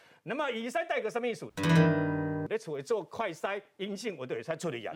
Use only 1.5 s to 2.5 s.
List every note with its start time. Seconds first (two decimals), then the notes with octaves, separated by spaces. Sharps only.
1.57 G2
1.63 E2
1.69 E3
1.75 D#3